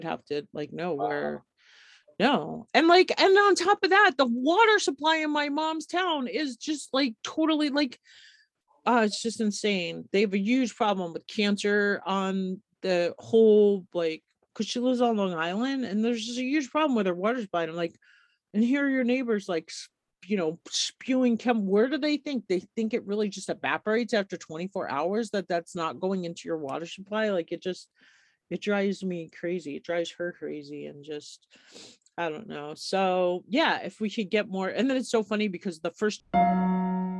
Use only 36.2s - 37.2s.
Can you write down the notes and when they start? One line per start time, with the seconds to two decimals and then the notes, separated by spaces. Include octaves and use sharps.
36.34 F#3 F5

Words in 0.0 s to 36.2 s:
have to like know Wow. where no and like and on top of that the water supply in my mom's town is just like totally like uh it's just insane they have a huge problem with cancer on the whole like because she lives on long island and there's just a huge problem with her water supply and i'm like and here are your neighbors like you know, spewing chem. Where do they think? They think it really just evaporates after 24 hours. That that's not going into your water supply. Like it just, it drives me crazy. It drives her crazy, and just I don't know. So yeah, if we could get more, and then it's so funny because the first